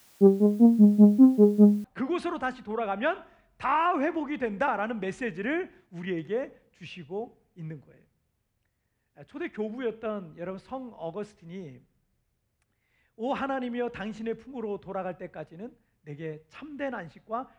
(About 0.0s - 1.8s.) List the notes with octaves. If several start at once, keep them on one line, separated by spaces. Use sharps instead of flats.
G3
G#3
A#3
G#3
G#3
C4
G#3
G#3